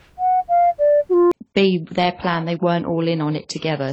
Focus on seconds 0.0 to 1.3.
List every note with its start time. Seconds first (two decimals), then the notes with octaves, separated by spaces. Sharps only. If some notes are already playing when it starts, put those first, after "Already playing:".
0.19 F#5
0.49 F5
0.79 D5
1.09 F#4
1.13 F4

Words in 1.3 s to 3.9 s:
B, their plan, they weren't all in on it together.